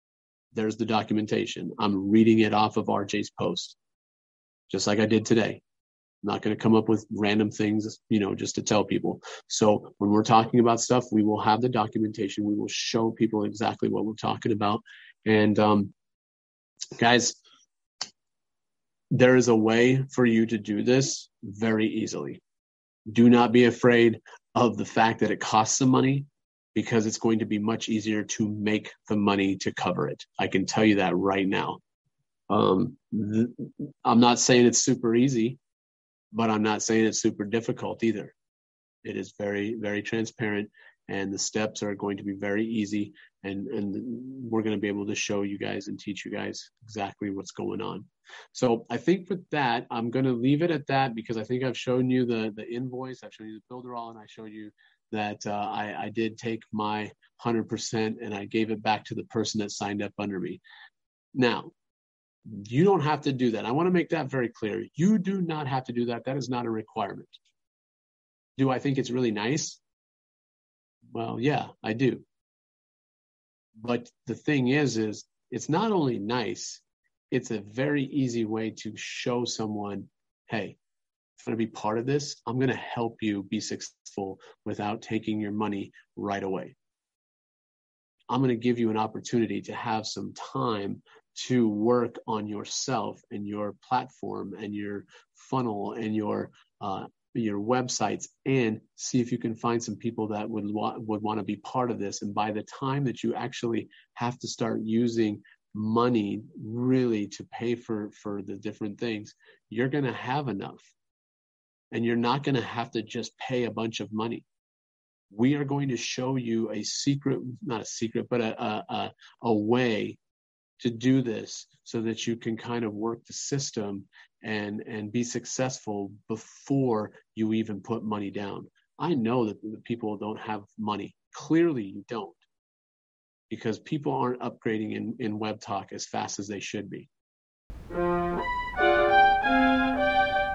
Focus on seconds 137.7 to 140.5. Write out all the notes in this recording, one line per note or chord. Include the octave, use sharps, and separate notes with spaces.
F3
B5
F4 G#4 D5 F#5
G5
C4 F5 G#5
D5 G5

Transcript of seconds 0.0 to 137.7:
there's the documentation. I'm reading it off of RJ's post, just like I did today. Not going to come up with random things, you know, just to tell people. So when we're talking about stuff, we will have the documentation. We will show people exactly what we're talking about. And um, guys, there is a way for you to do this very easily. Do not be afraid of the fact that it costs some money because it's going to be much easier to make the money to cover it. I can tell you that right now. Um, th- I'm not saying it's super easy but I'm not saying it's super difficult either. It is very, very transparent and the steps are going to be very easy and, and we're going to be able to show you guys and teach you guys exactly what's going on. So I think with that, I'm going to leave it at that because I think I've shown you the, the invoice, I've shown you the Builderall, and I showed you that uh, I, I did take my 100% and I gave it back to the person that signed up under me. Now, you don't have to do that. I want to make that very clear. You do not have to do that. That is not a requirement. Do I think it's really nice? Well, yeah, I do. But the thing is, is it's not only nice, it's a very easy way to show someone, hey, I'm going to be part of this, I'm going to help you be successful without taking your money right away. I'm going to give you an opportunity to have some time to work on yourself and your platform and your funnel and your uh, your websites and see if you can find some people that would wa- would want to be part of this. And by the time that you actually have to start using money really to pay for for the different things you're going to have enough. And you're not going to have to just pay a bunch of money. We are going to show you a secret not a secret but a a, a way to do this so that you can kind of work the system and and be successful before you even put money down. I know that the people don't have money. Clearly you don't. Because people aren't upgrading in, in web talk as fast as they should be.